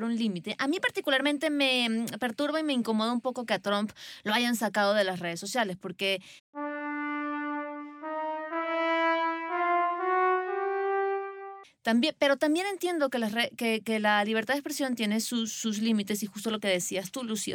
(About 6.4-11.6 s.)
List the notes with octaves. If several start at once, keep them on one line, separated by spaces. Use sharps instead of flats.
D4
D#4
E4
F4
F#4
G4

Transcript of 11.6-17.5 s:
también, pero también entiendo que, re- que, la libertad de expresión tiene sus, límites y justo lo que decías tú, Lucio.